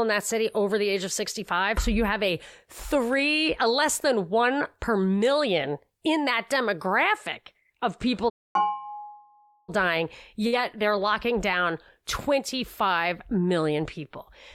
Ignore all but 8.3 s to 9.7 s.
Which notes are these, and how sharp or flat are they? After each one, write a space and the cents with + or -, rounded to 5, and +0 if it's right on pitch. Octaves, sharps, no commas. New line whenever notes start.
G#5 +0 C6 +25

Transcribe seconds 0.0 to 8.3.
in that city over the age of 65. So you have a three, a less than one per million in that demographic of people